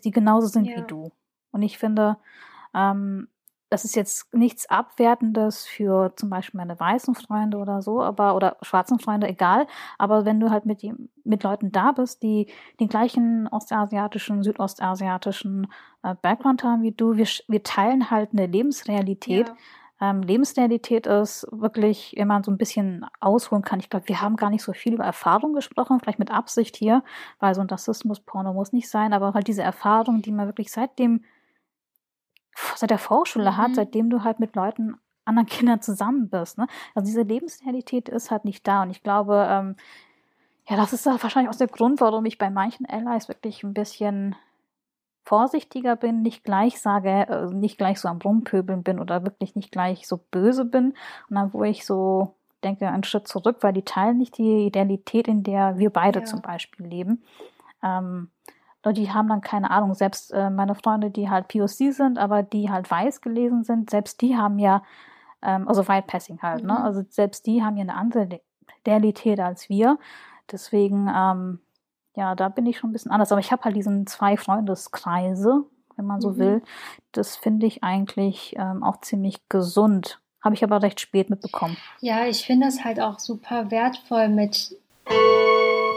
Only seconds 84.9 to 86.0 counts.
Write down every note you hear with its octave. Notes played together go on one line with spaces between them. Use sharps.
A3 B4 C#6